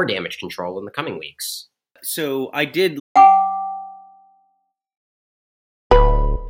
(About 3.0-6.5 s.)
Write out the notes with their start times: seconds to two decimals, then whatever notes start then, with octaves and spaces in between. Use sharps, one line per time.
3.16 F#5 G5 D6
5.91 D1 B4